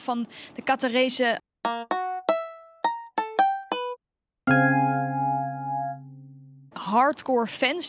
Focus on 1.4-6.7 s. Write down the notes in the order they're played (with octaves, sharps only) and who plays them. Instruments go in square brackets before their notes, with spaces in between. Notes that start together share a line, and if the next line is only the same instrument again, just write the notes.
[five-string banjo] A#3
F#4
E5
A#5
A4
G5
B4
[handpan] C#3 C4 [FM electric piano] F5 G#5